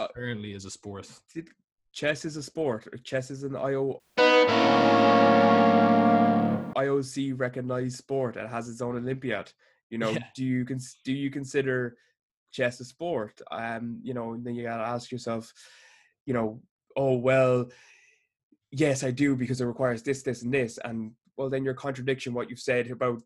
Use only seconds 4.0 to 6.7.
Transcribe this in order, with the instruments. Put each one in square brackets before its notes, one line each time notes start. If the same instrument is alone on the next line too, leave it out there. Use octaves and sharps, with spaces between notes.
[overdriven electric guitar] B3 [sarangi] D#4 [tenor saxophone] B4
[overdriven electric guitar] D2 A2 [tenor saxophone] A#3 [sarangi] C#4